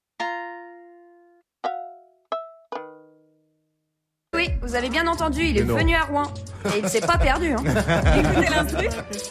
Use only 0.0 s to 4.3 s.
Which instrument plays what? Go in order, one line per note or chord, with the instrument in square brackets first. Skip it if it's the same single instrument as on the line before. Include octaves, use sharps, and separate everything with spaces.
[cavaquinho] F4 A#5
[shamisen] F#4 E5 F5
E5
D#3 B4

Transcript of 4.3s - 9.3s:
Oui oui, vous avez bien entendu, il Mais est non. venu à Rouen et il s'est pas perdu. Hein. Écoutez l'instru.